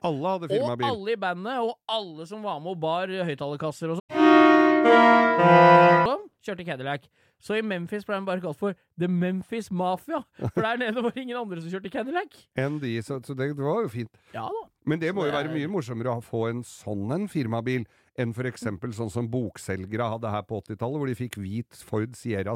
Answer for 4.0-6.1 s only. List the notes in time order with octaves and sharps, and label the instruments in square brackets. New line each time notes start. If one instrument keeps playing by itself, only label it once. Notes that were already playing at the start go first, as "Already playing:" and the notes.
[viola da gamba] D#4 F4 F#4
[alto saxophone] A#3 [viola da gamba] E4 A#4
[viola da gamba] E3 B4 [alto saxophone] F3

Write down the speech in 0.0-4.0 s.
Alle hadde Og alle i bandet, og alle som var med og bar høyttalerkasser og